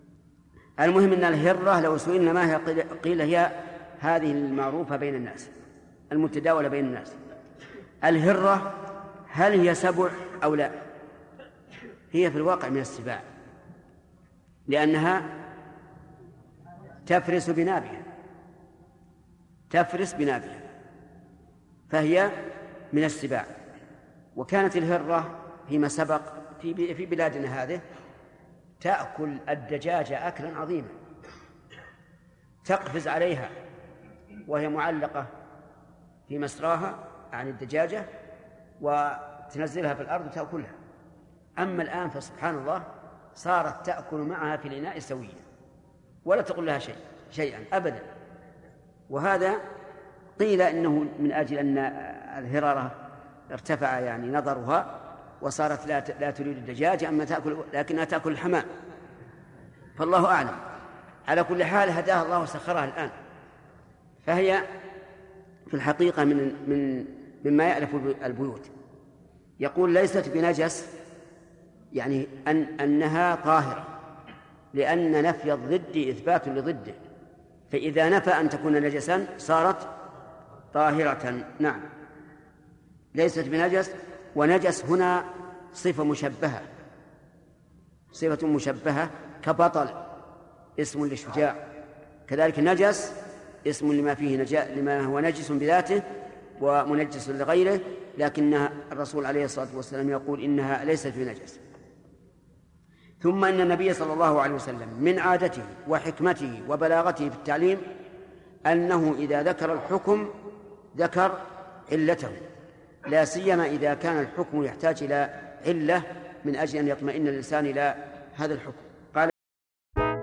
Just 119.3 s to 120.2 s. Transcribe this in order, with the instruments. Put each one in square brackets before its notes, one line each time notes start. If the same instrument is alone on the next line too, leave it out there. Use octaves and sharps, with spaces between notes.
[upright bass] A#2 [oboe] D#4 [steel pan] G#4 B4 E5